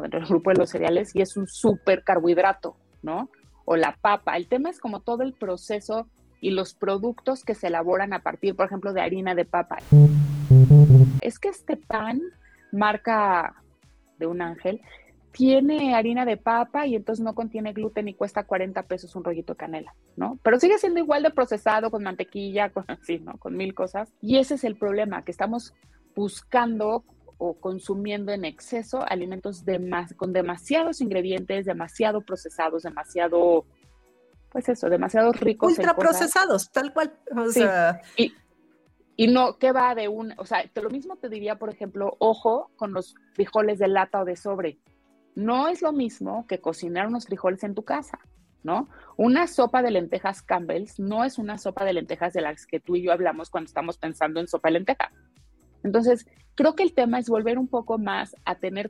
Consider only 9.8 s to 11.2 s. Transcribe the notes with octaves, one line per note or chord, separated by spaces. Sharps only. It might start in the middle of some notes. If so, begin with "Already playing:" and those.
D3
C3
D3
C3